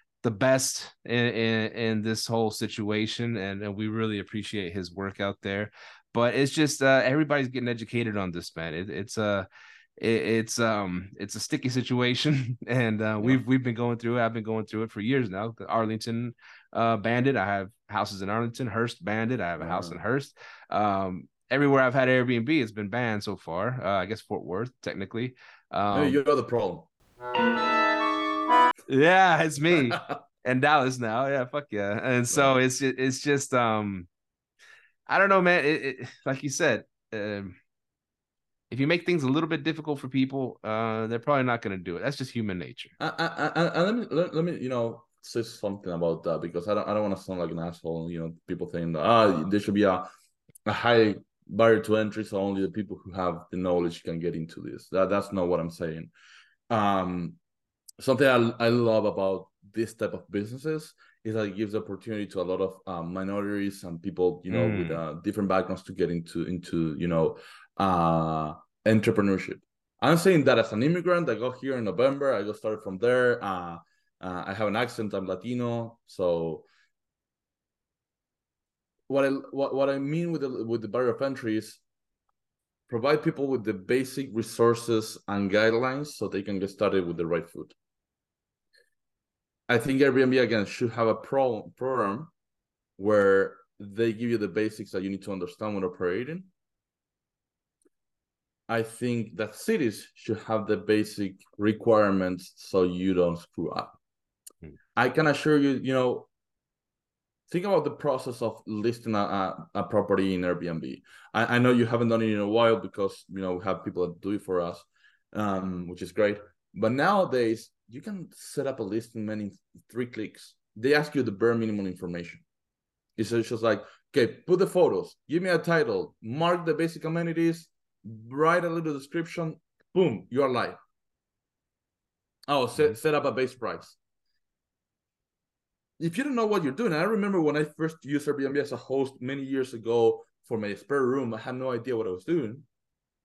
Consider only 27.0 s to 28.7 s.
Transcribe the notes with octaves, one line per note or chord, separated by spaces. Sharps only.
B2
A#3 F4 B4 A#5
D#4 G#4 E5 A5 E6
C#6 D6
B3 E4 F4 B5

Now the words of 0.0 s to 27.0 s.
the best in, in, in, this whole situation and, and we really appreciate his work out there but it's just uh, everybody's getting educated on this, man. It, it's a uh, it, it's um it's a sticky situation, and uh, yeah. we've we've been going through it. I've been going through it for years now. Arlington uh, bandit. I have houses in Arlington. Hurst bandit. I have a house in Hurst. Um, everywhere I've had Airbnb, it's been banned so far. Uh, I guess Fort Worth, technically. Um, you're the problem.